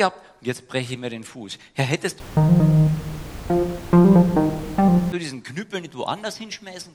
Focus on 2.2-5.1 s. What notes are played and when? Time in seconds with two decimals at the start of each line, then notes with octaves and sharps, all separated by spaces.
2.37 D#3
2.48 F3
2.60 D#3
3.50 F3
3.93 F3
4.04 G3
4.15 F3
4.36 D#3
4.78 G3
4.88 F3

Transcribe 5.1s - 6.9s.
du diesen Knüppel nicht woanders hinschmeißen